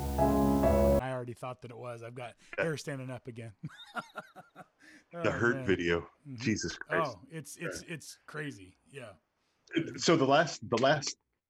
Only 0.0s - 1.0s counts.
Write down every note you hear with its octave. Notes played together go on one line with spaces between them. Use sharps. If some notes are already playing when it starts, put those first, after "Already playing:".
Already playing: C#2 F#5 A5
C#3 G#3 E5 G#5
C#2 C#5 E5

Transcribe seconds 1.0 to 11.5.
I already thought that it was. I've got hair standing up again. the Oh, hurt man. video jesus christ Oh, it's it's it's crazy. Yeah. so the last the last